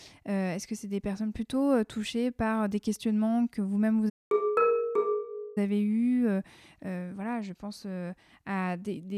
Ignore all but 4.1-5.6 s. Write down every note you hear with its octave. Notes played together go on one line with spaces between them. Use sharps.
G#4
A#4
G#4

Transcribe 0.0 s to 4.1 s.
euh, Est-ce que c'est des personnes plutôt euh, touchées par des questionnements que vous-même vous